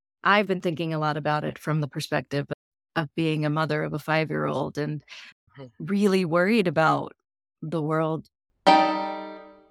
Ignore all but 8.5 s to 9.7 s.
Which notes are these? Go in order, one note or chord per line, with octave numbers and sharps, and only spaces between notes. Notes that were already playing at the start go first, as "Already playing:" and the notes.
G3 D#4 A4 G5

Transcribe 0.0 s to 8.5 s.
I've been thinking a lot about it from the perspective of being a mother of a five year old and mm-hmm. really worried about the world